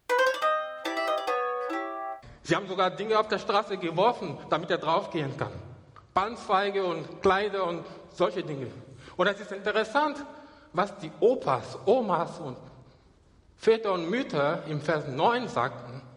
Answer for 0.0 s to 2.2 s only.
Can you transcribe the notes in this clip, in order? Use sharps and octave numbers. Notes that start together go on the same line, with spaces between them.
B4
C5
C#5
D5
C4 D#5
E4 G4 D5
E5
D#5
D5
B3 C#5
E4 G4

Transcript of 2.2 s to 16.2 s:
Sie haben sogar Dinge auf der Straße geworfen, damit er draufgehen kann. Palmzweige und Kleider und solche Dinge. Und es ist interessant, was die Opas, Omas und Väter und Mütter im Vers 9 sagten,